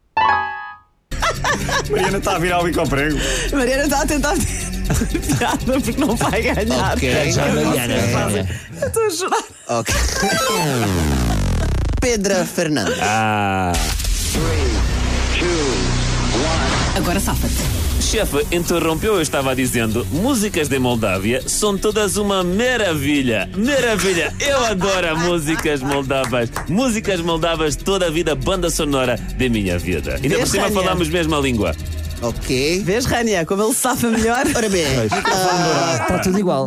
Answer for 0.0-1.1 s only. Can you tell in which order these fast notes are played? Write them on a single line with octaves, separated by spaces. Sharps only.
A5 B5 C#6 G#5 D#6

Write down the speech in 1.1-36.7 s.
Mariana está a virar o bico ao prego. Mariana está a tentar ter piada porque não vai ganhar. Ok. Já, Mariana. Eu estou a chorar. Ok. Pedra Fernandes. Ah. Agora safa-te. Chefe, interrompeu, eu estava dizendo, músicas de Moldávia são todas uma maravilha. Maravilha. Eu adoro músicas moldavas. Músicas moldavas, toda a vida, banda sonora de minha vida. Ainda por cima Rania? falamos mesma língua. Ok. Vês, Rania, como ele safa melhor? Ora bem, Está tudo igual.